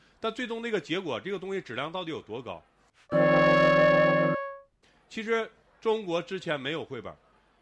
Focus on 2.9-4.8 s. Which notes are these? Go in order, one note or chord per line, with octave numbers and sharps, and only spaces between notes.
D#3 F3 C4 C#5 D5